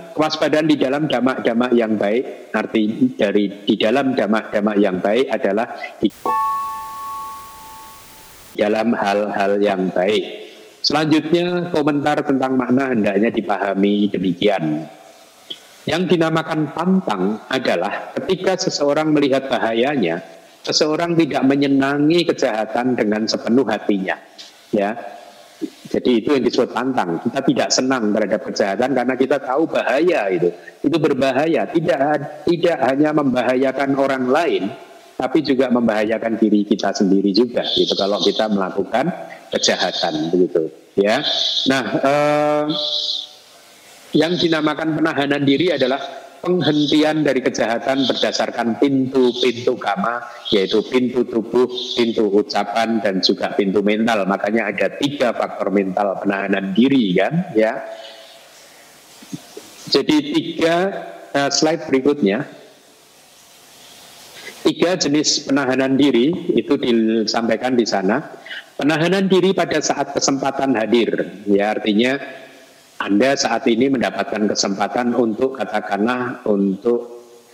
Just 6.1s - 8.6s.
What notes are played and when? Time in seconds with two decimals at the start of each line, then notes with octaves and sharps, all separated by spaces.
6.26 A5 C#6